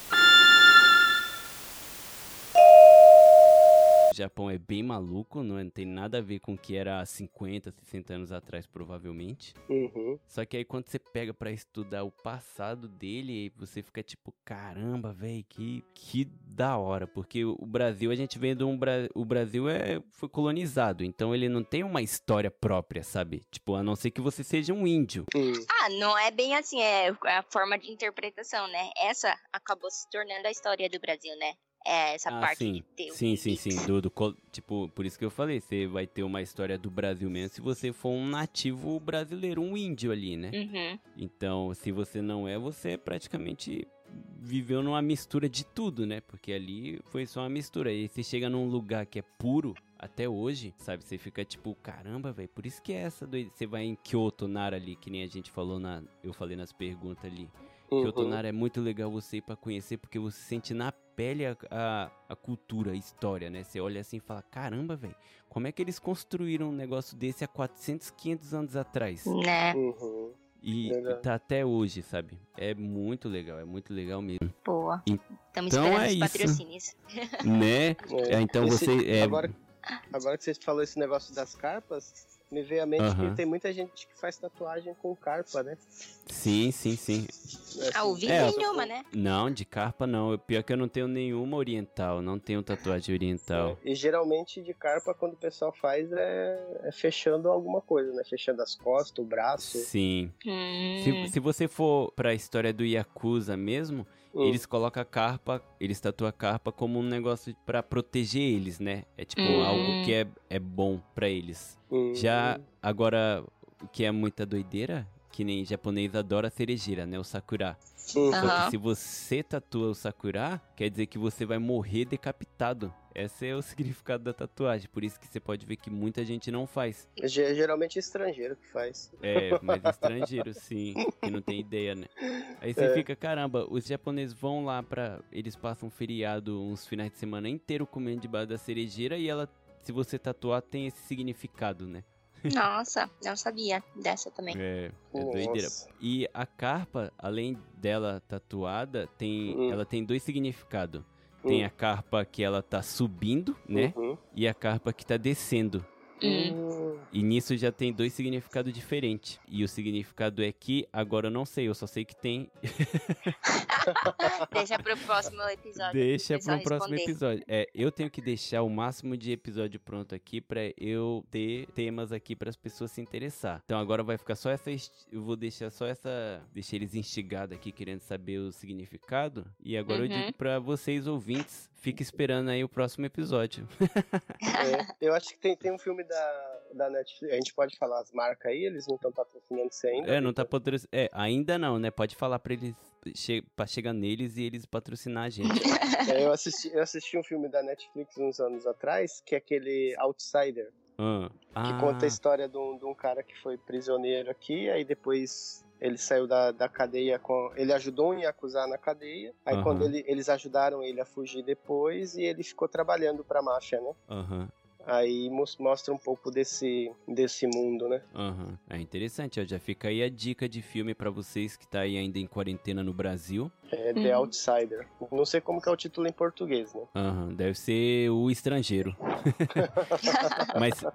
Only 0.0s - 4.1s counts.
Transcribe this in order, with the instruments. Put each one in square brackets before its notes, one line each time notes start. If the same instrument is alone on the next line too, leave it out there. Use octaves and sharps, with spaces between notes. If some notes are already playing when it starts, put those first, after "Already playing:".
[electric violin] F6 A6
[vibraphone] D#5 F5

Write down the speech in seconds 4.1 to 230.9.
Japão é bem maluco, não, é- não tem nada a ver com o que era há 50, 60 anos atrás, provavelmente. Uhum. Só que aí quando você pega pra estudar o passado dele, você fica tipo, caramba, velho, que, que da hora. Porque o Brasil, a gente vem de um. Bra... O Brasil é... foi colonizado, então ele não tem uma história própria, sabe? Tipo, a não ser que você seja um índio. Uhum. Ah, não é bem assim, é a forma de interpretação, né? Essa acabou se tornando a história do Brasil, né? É essa Ah, parte sim. de ter o Sim, sim, sim. Do, do tipo, por isso que eu falei, você vai ter uma história do Brasil mesmo se você for um nativo brasileiro, um índio ali, né? Uhum. Então, se você não é, você praticamente viveu numa mistura de tudo, né? Porque ali foi só uma mistura. E você chega num lugar que é puro até hoje, sabe? Você fica tipo, caramba, velho, por isso que é essa doida. Você vai em Kyoto, Nara ali, que nem a gente falou na. Eu falei nas perguntas ali. Kyoto Uhum. Nara é muito legal você ir pra conhecer, porque você sente na pele a, a, a cultura, a história, né? Você olha assim e fala, caramba, velho, como é que eles construíram um negócio desse há 400, 500 anos atrás? Né? Uhum. E Verdade. tá até hoje, sabe? É muito legal, é muito legal mesmo. Boa. Estamos Então esperando é os isso. patrocínios. né? É. É, então Esse- você. É, Agora, agora que você falou esse negócio das carpas, me veio à mente que tem muita gente que faz tatuagem com carpa, né? Sim, sim, sim. Ah, o Assim, Vini É, tem uma, né? Não, de carpa não. Pior que eu não tenho nenhuma oriental. Não tenho tatuagem oriental. E geralmente de carpa, quando o pessoal faz, é, é fechando alguma coisa, né? Fechando as costas, o braço. Sim. Hum. Se, se você for pra história do Yakuza mesmo, Hum. eles colocam a carpa, eles tatuam a carpa como um negócio pra proteger eles, né? É tipo Hum. algo que é, é bom pra eles. Hum. Já agora, o que é muita doideira que nem japonês adora cerejeira, né? O sakura. Uhum. Só que se você tatua o sakura, quer dizer que você vai morrer decapitado. Esse é o significado da tatuagem. Por isso que você pode ver que muita gente não faz. Ge- Geralmente é estrangeiro que faz. É, mas estrangeiro, sim, que não tem ideia, né? Aí você É. fica, caramba, os japoneses vão lá pra. Eles passam feriado uns finais de semana inteiro comendo debaixo da cerejeira e ela, se você tatuar, tem esse significado, né? Nossa, não sabia dessa também. É, é doideira. E a carpa, além dela tatuada, tem, Hum. ela tem dois significados. Tem Hum. a carpa que ela tá subindo, né? Uhum. E a carpa que tá descendo. Hum. E nisso já tem dois significados diferentes. E o significado é que, agora eu não sei, eu só sei que tem. Deixa pro próximo episódio. Deixa o pessoal para um próximo responder. episódio. É, eu tenho que deixar o máximo de episódio pronto aqui pra eu ter temas aqui para as pessoas se interessar. Então agora vai ficar só essa. Eu vou deixar só essa. Deixar eles instigados aqui querendo saber o significado. E agora eu Uhum. digo pra vocês ouvintes, fique esperando aí o próximo episódio. É, eu acho que tem, tem um filme da, da Netflix. A gente pode falar as marcas aí, eles não estão patrocinando isso ainda. É, não tá patrocinando. É, ainda não, né? Pode falar pra eles. Che... Pra chegar neles e eles patrocinar a gente. É, eu, assisti, eu assisti um filme da Netflix uns anos atrás, que é aquele Outsider, Ah. que conta a história de um, de um cara que foi prisioneiro aqui, aí depois ele saiu da, da cadeia com. Ele ajudou um Yakuza na cadeia. Aí Aham. quando ele- eles ajudaram ele a fugir depois e ele ficou trabalhando pra máfia, né? Aham. Aí mos- mostra um pouco desse, desse mundo, né? Aham. É interessante, ó. Já fica aí a dica de filme pra vocês que tá aí ainda em quarentena no Brasil. É The Uhum. Outsider. Não sei como que é o título em português, né? Aham. Deve ser o estrangeiro. mas,